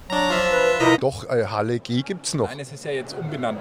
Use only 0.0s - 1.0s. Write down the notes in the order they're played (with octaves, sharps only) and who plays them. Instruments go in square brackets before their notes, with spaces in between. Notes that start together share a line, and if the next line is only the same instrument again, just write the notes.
[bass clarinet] F#3 [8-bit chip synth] D4 A#5
[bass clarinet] F3 [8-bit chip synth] F4 E5
[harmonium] B4
[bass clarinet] C3 [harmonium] E4 F4 A#4 [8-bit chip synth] D#5 A#5 B6